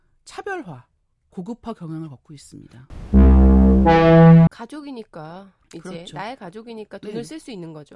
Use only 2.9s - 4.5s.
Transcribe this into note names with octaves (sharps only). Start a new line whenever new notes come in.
C2
E3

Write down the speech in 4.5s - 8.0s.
가족이니까 이제 그렇죠. 나의 가족이니까 돈을 네. 쓸수 있는 거죠.